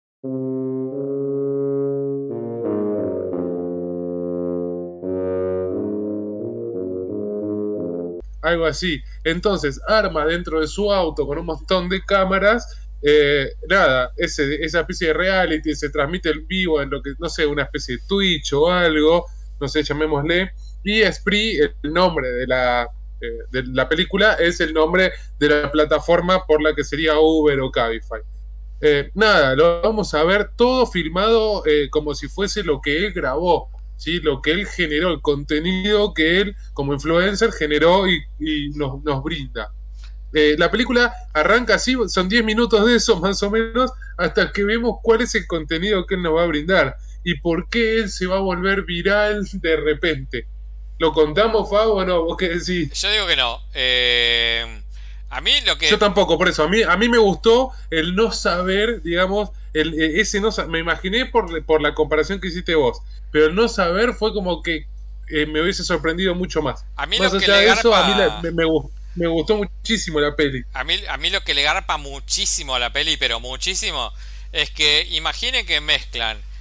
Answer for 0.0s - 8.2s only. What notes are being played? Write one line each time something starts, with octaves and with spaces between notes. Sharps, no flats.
C3
C#3
A#2
G#2
F#2
F2
F#2
G#2
A#2
F#2
G#2
G#2
F2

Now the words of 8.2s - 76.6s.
algo así. Entonces arma dentro de su auto con un montón de cámaras. Eh, nada, esa especie de reality se transmite en vivo en lo que, no sé, una especie de Twitch o algo, no sé, llamémosle. Y Spree, el nombre de la, de la película es el nombre de la plataforma por la que sería Uber o Cabify. Eh, nada, lo vamos a ver todo filmado eh, como si fuese lo que él grabó, ¿sí? lo que él generó, el contenido que él como influencer generó y, nos, brinda. Eh, la película arranca así, son 10 minutos de eso más o menos, hasta que vemos cuál es el contenido que él nos va a brindar y por qué él se va a volver viral de repente. ¿Lo contamos, Fabo, o no? ¿Vos qué decís? Yo digo que no. Eh, a mí lo que. Yo tampoco, por eso. A mí, a mí me gustó el no saber, digamos, el, eh, ese no Me imaginé por, por la comparación que hiciste vos, pero el no saber fue como que eh, me hubiese sorprendido mucho más. A mí lo que le garpa, a mí me, me gustó muchísimo la peli. A mí, a mí lo que le garpa muchísimo a la peli, pero muchísimo, es que imaginen que mezclan